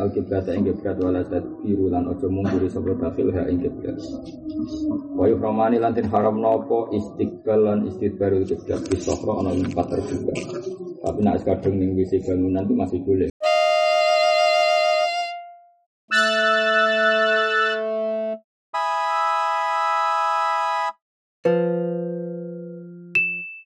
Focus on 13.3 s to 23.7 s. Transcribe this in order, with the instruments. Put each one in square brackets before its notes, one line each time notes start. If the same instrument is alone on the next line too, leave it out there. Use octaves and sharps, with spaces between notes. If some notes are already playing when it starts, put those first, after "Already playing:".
[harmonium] D#5 [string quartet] F5
[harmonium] A3 [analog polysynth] E6 F#6 A6
[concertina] E5 G#5 B5 D#6 E6
[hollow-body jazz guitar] F3 [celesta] B4
[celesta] E7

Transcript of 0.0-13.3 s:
alqiblat ing qiblat wala tadbiru lan aja mungguri sapa dakhil ha ing qiblat wa yuhramani lan tin haram napa? Istiqbal lan istidbaru qiblat bisahra ana empat terbuka tapi nak kadang ning wisi bangunan itu masih boleh.